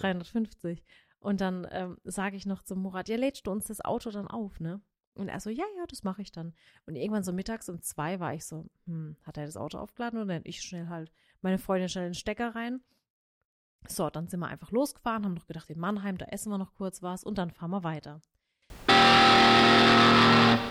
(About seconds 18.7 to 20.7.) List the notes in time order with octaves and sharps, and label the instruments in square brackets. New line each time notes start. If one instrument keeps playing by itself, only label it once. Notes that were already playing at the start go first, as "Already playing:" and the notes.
[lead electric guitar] A#2 G4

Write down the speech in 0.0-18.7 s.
350. Und dann ähm, sage ich noch zum Murat, ja, lädst du uns das Auto dann auf, ne? Und er so, ja, ja, das mache ich dann. Und irgendwann so mittags um zwei war ich so, hm, hat er das Auto aufgeladen oder nicht? Ich schnell halt meine Freundin schnell den Stecker rein. So, dann sind wir einfach losgefahren, haben noch gedacht, in Mannheim, da essen wir noch kurz was und dann fahren wir weiter.